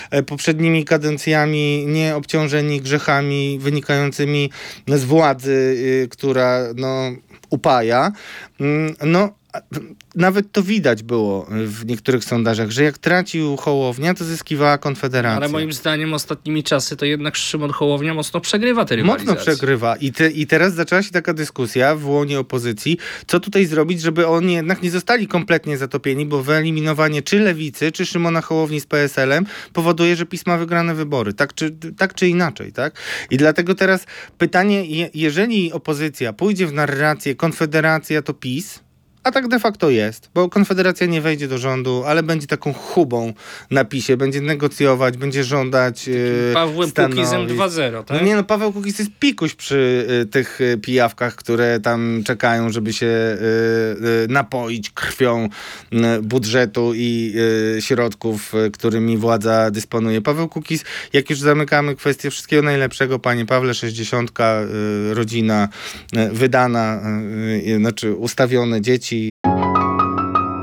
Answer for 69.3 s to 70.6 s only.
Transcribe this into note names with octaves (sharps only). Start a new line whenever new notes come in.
F#2 C#3 F#3 C#4 G#5
B5
D#6
C#6
D#6
E6
D#6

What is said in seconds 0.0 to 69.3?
poprzednimi kadencjami, nie obciążeni grzechami wynikającymi z władzy, y, która no, upaja. Ym, No, nawet to widać było w niektórych sondażach, że jak tracił Hołownia, to zyskiwała Konfederacja. Ale moim zdaniem ostatnimi czasy to jednak Szymon Hołownia mocno przegrywa te rywalizacje. Mocno przegrywa. I, te, I teraz zaczęła się taka dyskusja w łonie opozycji, co tutaj zrobić, żeby oni jednak nie zostali kompletnie zatopieni, bo wyeliminowanie czy Lewicy, czy Szymona Hołowni z PSL-em powoduje, że PiS ma wygrane wybory. Tak czy, tak czy inaczej, tak? I dlatego teraz pytanie, je, jeżeli opozycja pójdzie w narrację Konfederacja to PiS, a tak de facto jest, bo Konfederacja nie wejdzie do rządu, ale będzie taką chubą na PiSie, będzie negocjować, będzie żądać e, Pawłem stanowisk. Kukizem 2-0, tak? No nie no, Paweł Kukiz jest pikuś przy y, tych y, pijawkach, które tam czekają, żeby się y, y, napoić krwią budżetu i środków, którymi władza dysponuje. Paweł Kukiz, jak już zamykamy kwestię wszystkiego najlepszego, panie Pawle, 60, y, rodzina wydana, znaczy ustawione dzieci,